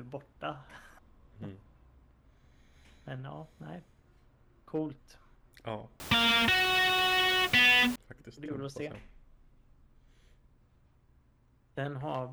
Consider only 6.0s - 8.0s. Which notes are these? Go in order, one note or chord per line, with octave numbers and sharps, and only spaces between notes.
A#3 F5
F#4
B3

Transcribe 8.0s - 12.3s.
faktiskt. Det gjorde att se. Sen har